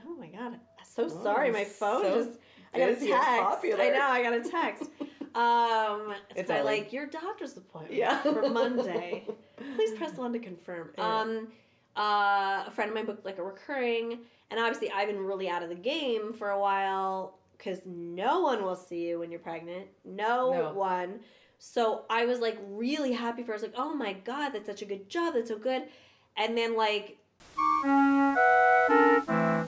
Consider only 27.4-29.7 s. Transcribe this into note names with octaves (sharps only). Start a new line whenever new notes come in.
D#4 C#6 D6
C#4
B4 E5 F#5
C#4 D4 F4 A4 A#4
E3 A3 C4 D4 E4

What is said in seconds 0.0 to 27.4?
Oh my god! I'm so sorry. My phone Oh, so just. I got a text. I know. I got a text. Um, it's, by like- your doctor's appointment Yeah. for Monday. Please press one to confirm. Yeah. Um, uh, a friend of mine booked like a recurring, and obviously I've been really out of the game for a while because no one will see you when you're pregnant. No, No. one. So I was like really happy for. her. I was like, oh my god, that's such a good job. That's so good. And then like,